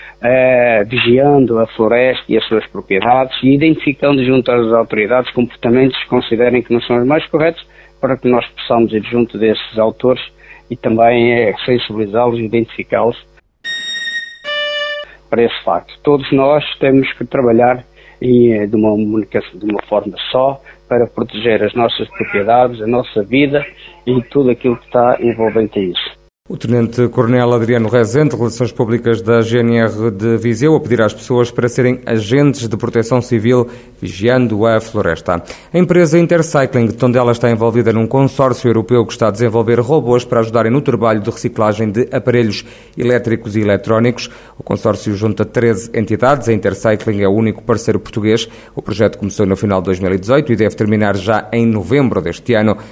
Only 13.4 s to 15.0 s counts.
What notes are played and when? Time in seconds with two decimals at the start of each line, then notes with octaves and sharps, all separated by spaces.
13.65 A#6
14.45 D5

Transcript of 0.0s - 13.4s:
eh, vigiando a floresta e as suas propriedades e identificando junto às autoridades comportamentos que considerem que não são os mais corretos para que nós possamos ir junto desses autores e também eh, sensibilizá-los e identificá-los